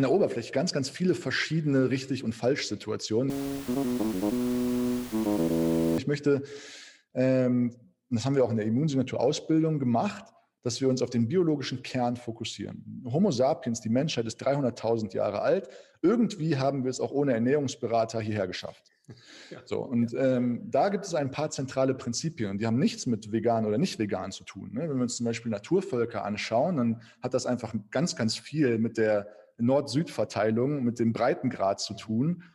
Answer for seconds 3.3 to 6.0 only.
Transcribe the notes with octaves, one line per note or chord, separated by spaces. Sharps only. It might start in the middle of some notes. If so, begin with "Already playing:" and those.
Already playing: C#3
B2
C#3
B2
G#2
A2
F#2
G#2
B2
A2
G#2
E2
E2